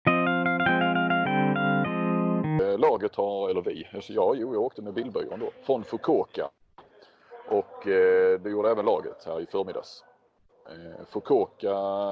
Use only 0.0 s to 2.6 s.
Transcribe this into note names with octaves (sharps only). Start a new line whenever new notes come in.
F3 C4 D#5
F5
F5
F5
F3 G#3 C4 G5
F5
F5
F5
D3 G3 C4 G5
F5
F3 G#3 C4 D#5
D#3